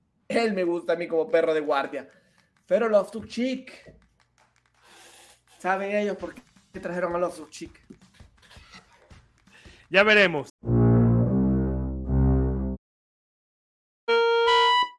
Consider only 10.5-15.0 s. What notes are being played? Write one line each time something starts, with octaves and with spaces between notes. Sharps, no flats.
A#1
C2
C2
A#4
B5